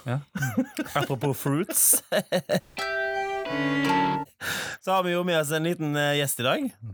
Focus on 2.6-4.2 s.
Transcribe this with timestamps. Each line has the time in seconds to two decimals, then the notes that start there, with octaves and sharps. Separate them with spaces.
2.79 G4 E5 G6
3.14 G5
3.46 D3 C#4 B4
3.85 F#3 E4 A#4 A5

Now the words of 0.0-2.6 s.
Ja. Apropos fruits,